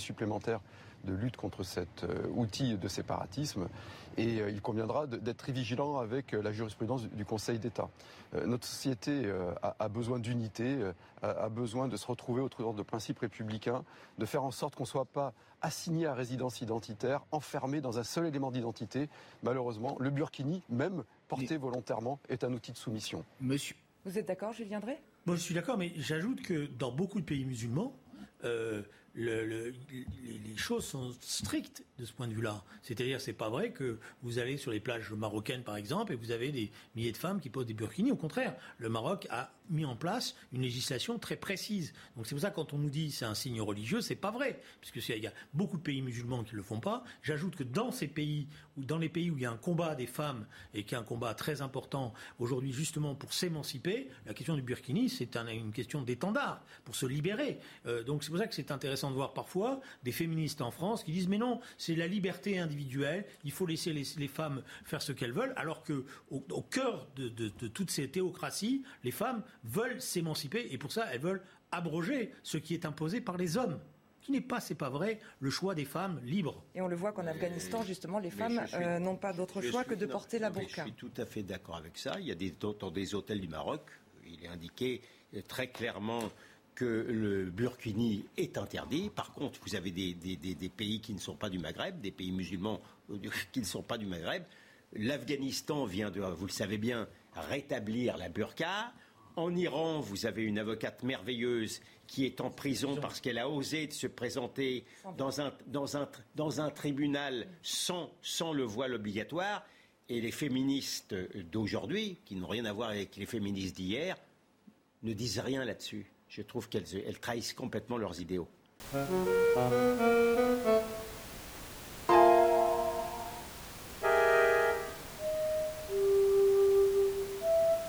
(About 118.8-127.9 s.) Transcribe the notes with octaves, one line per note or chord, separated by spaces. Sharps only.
C#3
F#3
A#4
B2
B3
A#3
B3
A3
A#3 F4 E5 F5 G#5 A5 C6
G4 G#4 A#4 D#5 E5 G#5
D#5
G4
E5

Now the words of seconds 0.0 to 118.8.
supplémentaire de lutte contre cet euh, outil de séparatisme. Et euh, il conviendra d'être très vigilant avec euh, la jurisprudence du Conseil d'État. notre société a, besoin d'unité, a, besoin de se retrouver autour de principes républicains, de faire en sorte qu'on ne soit pas assigné à résidence identitaire, enfermé dans un seul élément d'identité. Malheureusement, le burkini, même porté volontairement, est un outil de soumission. Monsieur. Vous êtes d'accord, Julien Drey? Moi, je suis d'accord, mais j'ajoute que dans beaucoup de pays musulmans, le, les choses sont strictes de ce point de vue-là. C'est-à-dire, c'est pas vrai que vous allez sur les plages marocaines, par exemple, et vous avez des milliers de femmes qui posent des burkinis. Au contraire, le Maroc a mis en place une législation très précise. Donc c'est pour ça quand on nous dit c'est un signe religieux, c'est pas vrai, puisque il y a beaucoup de pays musulmans qui le font pas. J'ajoute que dans ces pays ou dans les pays où il y a un combat des femmes et qui est un combat très important aujourd'hui justement pour s'émanciper, la question du burkini c'est une question d'étendard pour se libérer. Euh, donc c'est pour ça que c'est intéressant de voir parfois des féministes en France qui disent mais non, c'est la liberté individuelle, il faut laisser les, femmes faire ce qu'elles veulent, alors que au, cœur de, toutes ces théocraties, les femmes veulent s'émanciper et pour ça elles veulent abroger ce qui est imposé par les hommes qui n'est pas, c'est pas vrai, le choix des femmes libres. Et on le voit qu'en Afghanistan, justement, les femmes euh, n'ont pas d'autre choix que de porter la burqa. Je suis tout à fait d'accord avec ça. Il y a des, dans des hôtels du Maroc, il est indiqué très clairement que le burkini est interdit. Par contre, vous avez des, pays qui ne sont pas du Maghreb, des pays musulmans euh, qui ne sont pas du Maghreb. L'Afghanistan vient de, vous le savez bien, rétablir la burqa. En Iran, vous avez une avocate merveilleuse qui est en prison parce qu'elle a osé se présenter dans un, dans un, dans un tribunal sans, sans le voile obligatoire. Et les féministes d'aujourd'hui, qui n'ont rien à voir avec les féministes d'hier, ne disent rien là-dessus je trouve qu'elles trahissent complètement leurs idéaux.